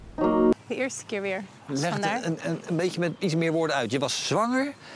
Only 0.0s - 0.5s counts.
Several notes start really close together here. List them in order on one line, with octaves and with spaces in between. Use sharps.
D#4 F#3 A#3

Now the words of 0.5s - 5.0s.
De eerste keer weer. Dus Leg het een, een, een beetje met iets meer woorden uit. Je was zwanger